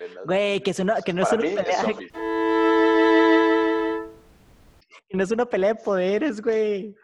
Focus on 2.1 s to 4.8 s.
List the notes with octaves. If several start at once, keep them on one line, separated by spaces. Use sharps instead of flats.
E4 A4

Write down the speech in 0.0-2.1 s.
vendas. Güey, que, es una- que no, es una es pelea,